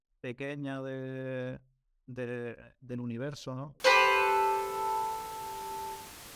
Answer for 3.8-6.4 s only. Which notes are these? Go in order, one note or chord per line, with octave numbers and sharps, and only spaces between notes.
G4 A4 B4 C5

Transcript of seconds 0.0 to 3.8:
pequeña de, del universo, ¿no?